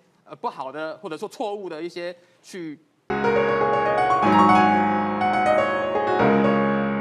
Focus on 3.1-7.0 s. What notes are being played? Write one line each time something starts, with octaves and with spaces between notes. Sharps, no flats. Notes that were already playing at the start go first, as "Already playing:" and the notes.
Already playing: C#2 C#3 G#3 F#4 G#4
A#4
C#5
C#5
G#4
C#5
D#5
F#5
C#6
G#1 G#2 F#3 G#5
A#5
C#6
F#5
G#5
F#5
F#5
D#5
C#5
C#5
G#4
F#4
C#2 C#3 G#3 A#4
C#5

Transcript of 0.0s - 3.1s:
呃不好的或者说错误的一些去